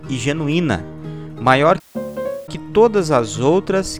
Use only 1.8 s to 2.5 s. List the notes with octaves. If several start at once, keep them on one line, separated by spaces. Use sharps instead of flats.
D2 C5
C5
C#5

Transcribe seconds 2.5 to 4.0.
que todas as outras